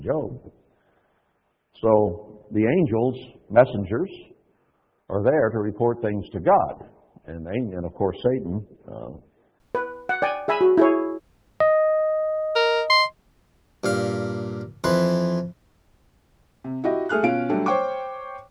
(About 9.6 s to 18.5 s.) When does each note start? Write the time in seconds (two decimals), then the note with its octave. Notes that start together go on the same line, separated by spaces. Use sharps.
9.75 B4
10.09 F#5
10.22 D5 G5 G#5
10.48 G#4 E5 G#5 B5
10.61 F#4
10.78 E4 G#4 C#5
11.60 D#5
12.56 A#4
12.90 C6
13.84 G2 A#2 F5
14.84 F2 E3 B4 C6
16.64 C3
16.84 E4 F#4 G4 D#5
17.09 A3 G#4 F6 F#6
17.23 B2 C#4 F4 F5 D7
17.50 F#3 G3 A3 D4
17.66 C5 C#5 G5 C#6 D6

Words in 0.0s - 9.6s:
Job. So the angels, messengers, are there to report things to God. And, and of course, Satan uh,